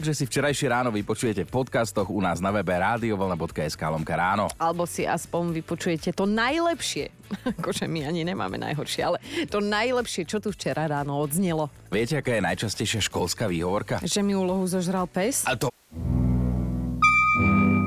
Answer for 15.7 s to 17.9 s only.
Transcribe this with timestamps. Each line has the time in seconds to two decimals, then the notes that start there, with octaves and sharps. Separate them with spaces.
15.94 B1 E2
17.02 D#6 D7
17.36 E2 G2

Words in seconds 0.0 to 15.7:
že si včerajšie ráno vypočujete v podcastoch u nás na webe radiovlna.sk lomka ráno. Alebo si aspoň vypočujete to najlepšie. Akože my ani nemáme najhoršie, ale to najlepšie, čo tu včera ráno odznelo. Viete, aká je najčastejšia školská výhovorka? Že mi úlohu zožral pes? A to